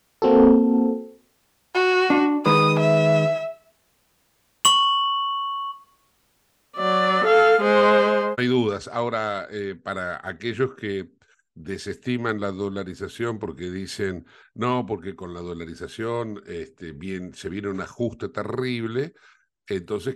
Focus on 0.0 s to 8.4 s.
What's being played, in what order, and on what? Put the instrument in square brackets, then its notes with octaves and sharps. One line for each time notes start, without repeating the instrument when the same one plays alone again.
[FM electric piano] A#3 C4 F#4 A4
[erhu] F#4
[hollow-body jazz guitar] D4
[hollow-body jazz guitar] D#3 G#3 B4 [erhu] D#6
[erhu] E5
[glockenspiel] C#6 F#7
[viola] F#3 D5
A4 F5
G#3 C5